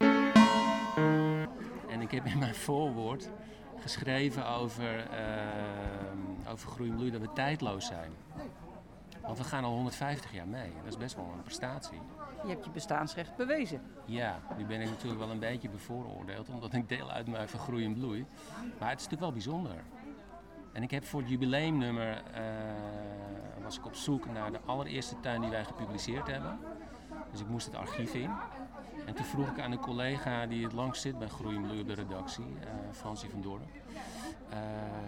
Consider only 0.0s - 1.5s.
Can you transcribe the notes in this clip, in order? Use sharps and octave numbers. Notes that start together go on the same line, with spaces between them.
A3 C#4 A4
A3 A#5 C6
D#3